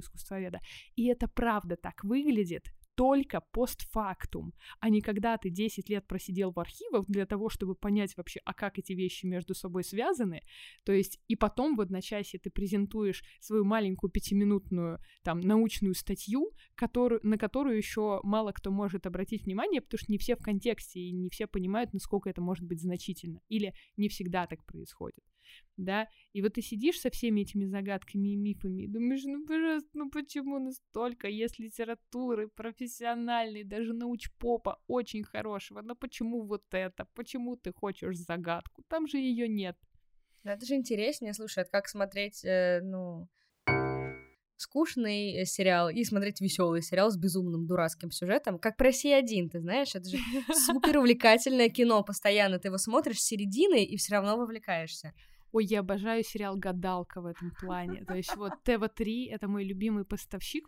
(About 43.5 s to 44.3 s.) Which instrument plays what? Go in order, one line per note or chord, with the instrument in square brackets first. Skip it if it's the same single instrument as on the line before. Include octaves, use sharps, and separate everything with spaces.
[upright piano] C2 C#7